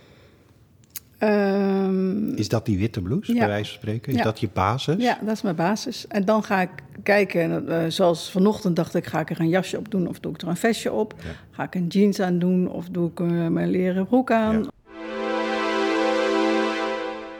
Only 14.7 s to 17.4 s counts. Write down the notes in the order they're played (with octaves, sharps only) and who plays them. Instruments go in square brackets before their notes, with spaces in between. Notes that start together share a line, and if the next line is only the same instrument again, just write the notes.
[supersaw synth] A3 E4 G4 B4 C5